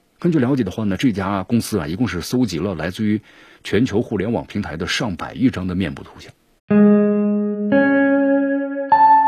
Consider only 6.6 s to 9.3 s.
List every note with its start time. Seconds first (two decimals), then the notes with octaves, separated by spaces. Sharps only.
6.71 G#3
7.72 C#4
8.92 A5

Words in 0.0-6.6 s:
根据了解的话呢，这家公司啊，一共是搜集了来自于全球互联网平台的上百亿张的面部图像。